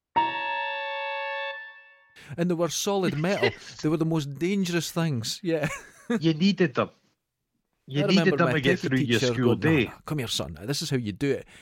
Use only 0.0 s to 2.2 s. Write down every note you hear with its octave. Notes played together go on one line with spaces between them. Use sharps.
C#5 A5 A#5